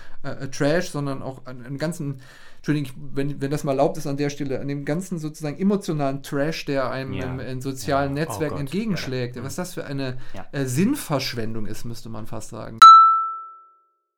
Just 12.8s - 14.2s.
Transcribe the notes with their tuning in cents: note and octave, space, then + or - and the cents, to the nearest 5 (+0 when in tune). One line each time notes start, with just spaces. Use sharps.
E6 +10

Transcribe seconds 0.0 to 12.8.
äh, äh, Trash, sondern auch an, an ganzen, Entschuldigung, wenn, wenn das mal erlaubt ist an der Stelle, an dem ganzen sozusagen emotionalen Trash, der einem ja. im, in sozialen ja. Netzwerken oh entgegenschlägt. Was das für eine äh, Sinnverschwendung ist, müsste man fast sagen.